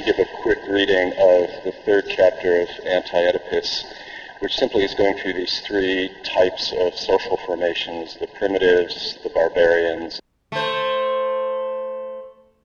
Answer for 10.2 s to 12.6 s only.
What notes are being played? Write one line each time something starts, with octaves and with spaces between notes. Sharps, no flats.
A3 C5